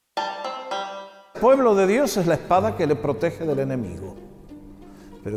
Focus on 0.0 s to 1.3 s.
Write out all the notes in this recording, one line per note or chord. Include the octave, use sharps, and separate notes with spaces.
G3 A5
C4
G3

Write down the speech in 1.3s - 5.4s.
pueblo de Dios, es la espada que le protege del enemigo. Pero